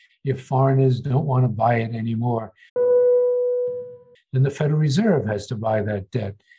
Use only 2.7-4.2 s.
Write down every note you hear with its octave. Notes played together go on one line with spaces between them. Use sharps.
B4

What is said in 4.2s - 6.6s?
then the Federal Reserve has to buy that debt.